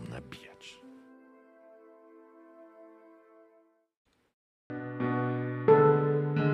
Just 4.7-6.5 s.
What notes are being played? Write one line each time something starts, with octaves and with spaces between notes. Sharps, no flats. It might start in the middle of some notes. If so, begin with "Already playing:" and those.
Already playing: B2 B3 D4
B2 B3 D4
D3 G#3 B3 A4
D3 G#3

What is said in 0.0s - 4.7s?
nabijać.